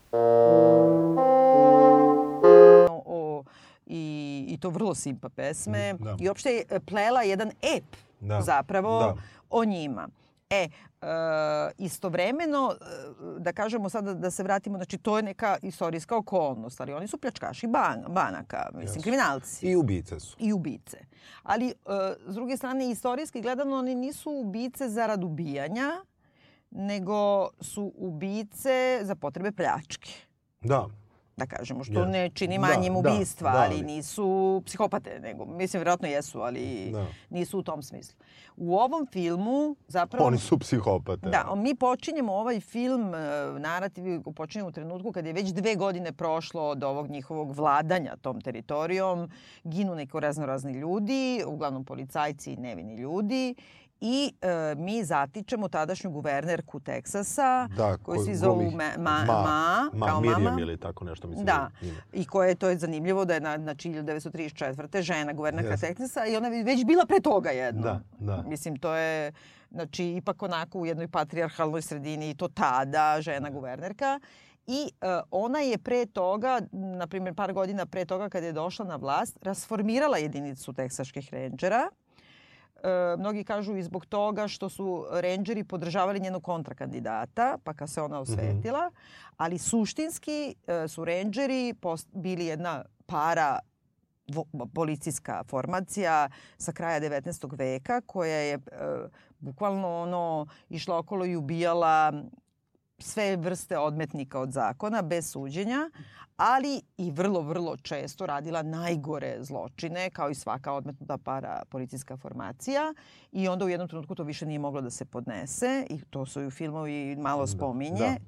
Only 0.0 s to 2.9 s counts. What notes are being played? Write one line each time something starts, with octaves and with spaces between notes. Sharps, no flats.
A#2
E3
C4
D3
F3 G#4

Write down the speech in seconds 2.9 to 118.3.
o, o i, i to vrlo simpa pesme da. i uopšte je plela jedan ep da. zapravo da. o njima. E, e, istovremeno, e, da kažemo sada da se vratimo, znači to je neka istorijska okolnost, ali oni su pljačkaši ban, banaka, mislim, yes. kriminalci. I ubice su. I ubice. Ali, e, s druge strane, istorijski gledano, oni nisu ubice zarad ubijanja, nego su ubice za potrebe pljačke. Da da kažemo, što yes. ne čini manjim da, da ubistva, da, da, ali nisu psihopate, nego, mislim, vjerojatno jesu, ali da. nisu u tom smislu. U ovom filmu, zapravo... Oni su psihopate. Da, mi počinjemo ovaj film, e, narativ, počinjemo u trenutku kad je već dve godine prošlo od ovog njihovog vladanja tom teritorijom, ginu neko razno razni ljudi, uglavnom policajci i nevini ljudi, i e, mi zatičemo tadašnju guvernerku Teksasa, da, koju svi zovu ma, ma, ma, ma, kao Miriam mama. ili tako nešto, mislim. Da, da i koje to je zanimljivo da je na, znači 1934. žena guvernerka yes. Teksasa i ona je već bila pre toga jedno. Da, da. Mislim, to je, znači, ipak onako u jednoj patrijarhalnoj sredini i to tada žena guvernerka. I uh, ona je pre toga, na primjer par godina pre toga kad je došla na vlast, rasformirala jedinicu teksaških rangera E, mnogi kažu i zbog toga što su rangeri podržavali njenog kontrakandidata, pa kad se ona osvetila, ali suštinski e, su rangeri post, bili jedna para policijska formacija sa kraja 19. veka koja je e, bukvalno ono išla okolo i ubijala sve vrste odmetnika od zakona bez suđenja, ali i vrlo, vrlo često radila najgore zločine, kao i svaka odmetnuta para policijska formacija i onda u jednom trenutku to više nije moglo da se podnese i to su i u filmovi malo da, spominje, da.